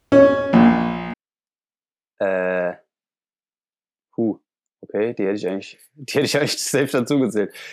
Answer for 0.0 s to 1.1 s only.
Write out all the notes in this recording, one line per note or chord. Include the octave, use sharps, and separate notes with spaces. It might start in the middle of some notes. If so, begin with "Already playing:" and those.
C#4
A#1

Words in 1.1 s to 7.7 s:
Äh, huh, okay, die hätte ich eigentlich, die hätte ich eigentlich selbst dazu gezählt.